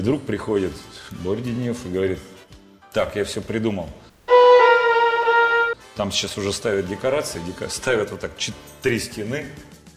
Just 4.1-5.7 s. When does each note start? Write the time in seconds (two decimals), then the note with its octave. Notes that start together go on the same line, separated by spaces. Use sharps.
4.30 B4
4.62 A#4
5.25 A#4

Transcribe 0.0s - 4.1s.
вдруг приходит Бординев и говорит, так, я все придумал.